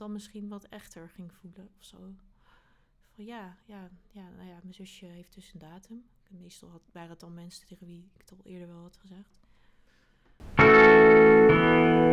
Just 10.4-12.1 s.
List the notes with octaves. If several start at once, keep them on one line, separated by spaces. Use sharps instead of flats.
E3 A3 C#4 F#4 A4
E3 B3